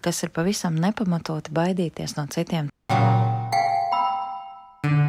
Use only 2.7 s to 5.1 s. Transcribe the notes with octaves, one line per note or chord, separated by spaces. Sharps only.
A#2 C#3 F#3 G5
F5 G5 G#5 C7
G5 B5 E6
D3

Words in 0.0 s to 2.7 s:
tas ir pavisam nepamatoti baidīties no citiem